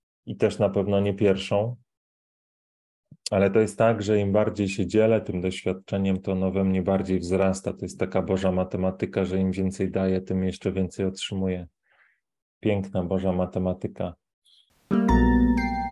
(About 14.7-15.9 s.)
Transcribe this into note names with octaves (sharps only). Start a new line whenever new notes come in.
G3 A3 A#3
A#1 F#3 B3 A#5 A6
G5 C7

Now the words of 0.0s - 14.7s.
i też na pewno nie pierwszą. Ale to jest tak, że im bardziej się dzielę tym doświadczeniem, to ono we mnie bardziej wzrasta. To jest taka Boża matematyka, że im więcej daję, tym jeszcze więcej otrzymuję. Piękna Boża matematyka,